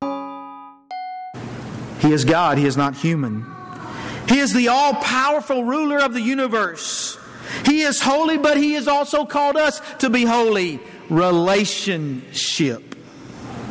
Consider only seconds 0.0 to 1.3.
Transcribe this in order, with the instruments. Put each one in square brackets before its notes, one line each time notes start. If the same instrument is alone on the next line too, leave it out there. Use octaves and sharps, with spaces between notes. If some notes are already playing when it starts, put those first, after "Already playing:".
[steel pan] C#4 [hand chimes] G#5 B5 D#6
[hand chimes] F#5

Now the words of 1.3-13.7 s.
He is God, He is not human. He is the all powerful ruler of the universe. He is holy, but He has also called us to be holy. Relationship.